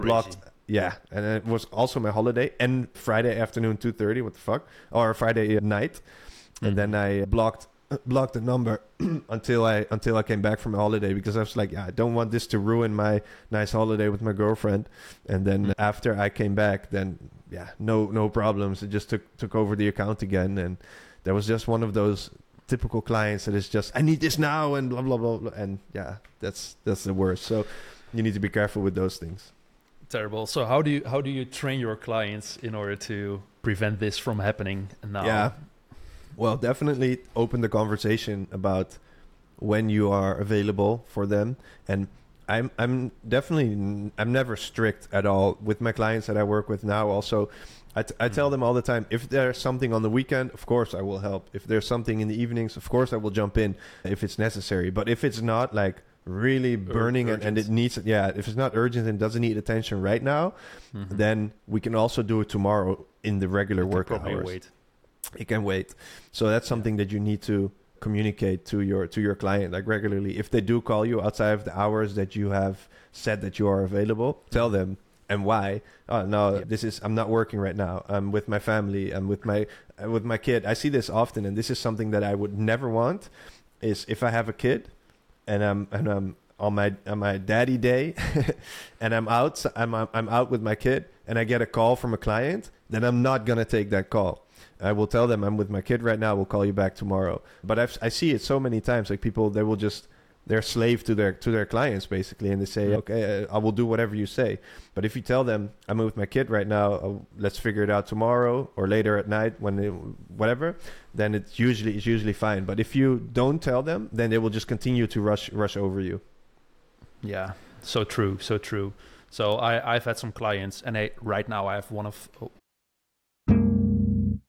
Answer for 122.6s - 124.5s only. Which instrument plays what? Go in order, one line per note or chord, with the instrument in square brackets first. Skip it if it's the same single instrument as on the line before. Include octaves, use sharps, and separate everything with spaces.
[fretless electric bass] C2 F#2 G#3 A#3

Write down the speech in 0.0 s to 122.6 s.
blocked yeah and it was also my holiday and friday afternoon 2.30 what the fuck? Or friday night. And then i blocked blocked the number until i until i came back from my holiday because i was like yeah, i don't want this to ruin my nice holiday with my girlfriend and then Mm. after i came back then yeah no no problems it just took took over the account again and there was just one of those typical clients that is just i need this now and blah blah blah, blah. and yeah that's that's the worst so you need to be careful with those things Terrible. So how do you how do you train your clients in order to prevent this from happening now? Yeah. Well, definitely open the conversation about when you are available for them. And I'm I'm definitely I'm never strict at all with my clients that I work with now. Also, I, t- I tell them all the time if there's something on the weekend, of course I will help. If there's something in the evenings, of course I will jump in if it's necessary. But if it's not like really burning and, and it needs yeah if it's not urgent and doesn't need attention right now Mhm. then we can also do it tomorrow in the regular work hours wait. It can wait. So that's something that you need to communicate to your to your client like regularly. If they do call you outside of the hours that you have said that you are available tell them. And why? Oh no Yeah. this is i'm not working right now. I'm with my family. I'm with my with my kid. I see this often and this is something that i would never want is if i have a kid and i'm and i'm on my on my daddy day and i'm out i'm i'm out with my kid and i get a call from a client then i'm not going to take that call I will tell them I'm with my kid right now. We'll call you back tomorrow. But I've, I see it so many times. Like people, they will just they're slave to their to their clients basically, and they say, Yeah. "Okay, uh, I will do whatever you say." But if you tell them I'm with my kid right now, uh, let's figure it out tomorrow or later at night when they, whatever, then it's usually it's usually fine. But if you don't tell them, then they will just continue to rush rush over you. Yeah, so true, so true. So I, I've had some clients, and I, right now I have one of